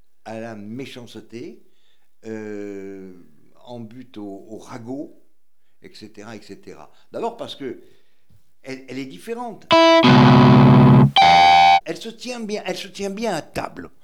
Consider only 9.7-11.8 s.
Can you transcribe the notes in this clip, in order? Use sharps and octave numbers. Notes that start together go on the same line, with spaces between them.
E4
C#2 B2
F5 G5